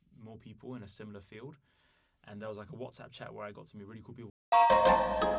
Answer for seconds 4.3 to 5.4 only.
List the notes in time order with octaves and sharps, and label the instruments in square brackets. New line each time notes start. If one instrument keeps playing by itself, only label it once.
[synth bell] F5 A#5 C#6
[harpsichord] C5 A#5 [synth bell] D#5
[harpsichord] C5 G5 A5
G#4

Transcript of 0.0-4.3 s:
more people in a similar field. And there was like a WhatsApp chat where I got to meet really cool people